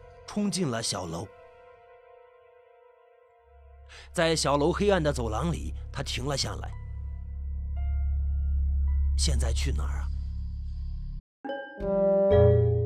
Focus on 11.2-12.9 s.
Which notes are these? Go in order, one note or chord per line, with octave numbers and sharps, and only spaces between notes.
D4 D#4 C#5
F3 G3 F4
F2 A#2 G#4 D5 F5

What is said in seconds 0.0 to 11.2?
冲进了小楼。在小楼黑暗的走廊里，他停了下来。现在去哪儿啊？